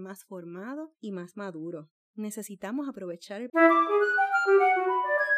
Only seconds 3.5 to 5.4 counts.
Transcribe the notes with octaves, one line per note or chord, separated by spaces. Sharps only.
E4
D6
G#4
F#6
G5
F6
G4
F#5
F#4
B5
D5
G#6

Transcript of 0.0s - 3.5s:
más formado y más maduro. Necesitamos aprovechar el